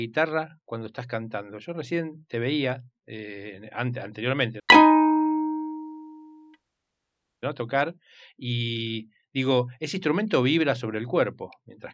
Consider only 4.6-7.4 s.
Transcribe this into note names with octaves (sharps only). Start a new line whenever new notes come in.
D#4 G#5 B5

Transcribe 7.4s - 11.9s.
¿no? Tocar y digo, ese instrumento vibra sobre el cuerpo mientras